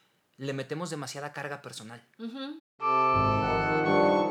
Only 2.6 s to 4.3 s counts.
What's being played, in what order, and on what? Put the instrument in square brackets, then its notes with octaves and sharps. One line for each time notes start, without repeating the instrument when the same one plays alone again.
[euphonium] C3 [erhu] A4 [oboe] D6
[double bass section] G#1
[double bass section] D#3 F3 [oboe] F#5
[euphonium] G2 [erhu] C#6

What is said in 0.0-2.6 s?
le metemos demasiada carga personal.